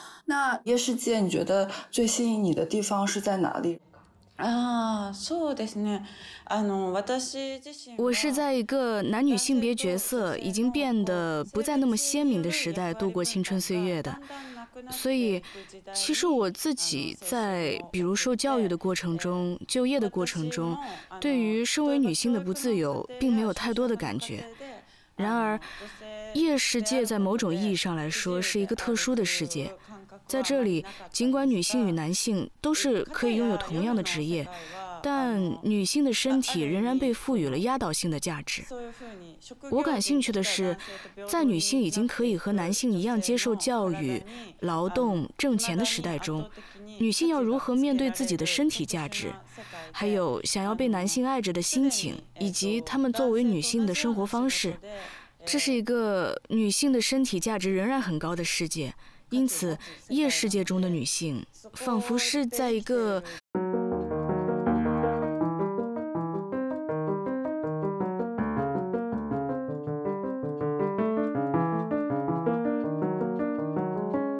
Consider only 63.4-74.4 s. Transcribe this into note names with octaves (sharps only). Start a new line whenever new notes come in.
F#3
A#3
D#2
D#3
F#3
A#3
D#2
D#3
A#3
D#4
E3
G3
A#3
D#4
E3
G3
C4
D#4
D#3
G3
C4
D#4
D#3
G3
F#3
A#3
D2
C#3
F#3
A#3
D2
C#3
C4
D3
D3
G3
C4
D3
D3
G3
A3
D4
C#3
E3
A3
D4
C#3
E3
A#3
D4
D#3
F#3
A#3
D4
D#3
F#3
G#3
C#4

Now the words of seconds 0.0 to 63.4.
那夜世界，你觉得最吸引你的地方是在哪里？啊我是在一个男女性别角色已经变得不再那么鲜明的时代度过青春岁月的，所以，其实我自己在比如受教育的过程中、就业的过程中，对于身为女性的不自由，并没有太多的感觉。然而，夜世界在某种意义上来说是一个特殊的世界。在这里，尽管女性与男性都是可以拥有同样的职业，但女性的身体仍然被赋予了压倒性的价值。我感兴趣的是，在女性已经可以和男性一样接受教育、劳动、挣钱的时代中，女性要如何面对自己的身体价值，还有想要被男性爱着的心情，以及她们作为女性的生活方式。这是一个女性的身体价值仍然很高的世界。因此，夜世界中的女性仿佛是在一个